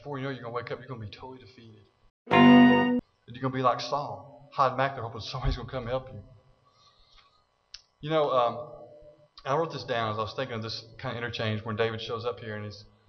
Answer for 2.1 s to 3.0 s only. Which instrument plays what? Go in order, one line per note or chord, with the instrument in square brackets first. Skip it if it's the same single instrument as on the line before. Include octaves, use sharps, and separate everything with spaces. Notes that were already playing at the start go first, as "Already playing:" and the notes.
[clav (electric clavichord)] G1 F4 [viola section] B3 [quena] A#5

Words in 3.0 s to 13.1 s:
And you're going to be like Saul, hiding back there hoping somebody's going to come help you. You know, um, I wrote this down as I was thinking of this kind of interchange when David shows up here and he's